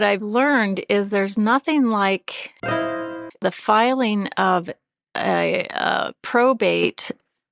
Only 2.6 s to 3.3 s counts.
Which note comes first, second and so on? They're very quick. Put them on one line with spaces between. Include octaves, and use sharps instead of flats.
F5 C5 D#5 E4